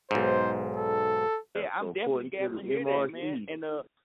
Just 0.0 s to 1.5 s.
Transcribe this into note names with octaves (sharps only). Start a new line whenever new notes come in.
B1 G#2 C5
A4